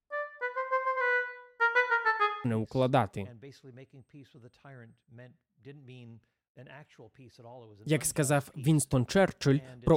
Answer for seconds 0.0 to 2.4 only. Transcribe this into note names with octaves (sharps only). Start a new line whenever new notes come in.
D5
B4
C5
C5
C5
C5
B4
A#4
B4
A#4
A4
G#4